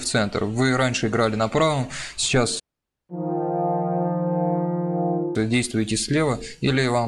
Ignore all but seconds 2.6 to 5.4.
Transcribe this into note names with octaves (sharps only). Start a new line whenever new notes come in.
D#3 F3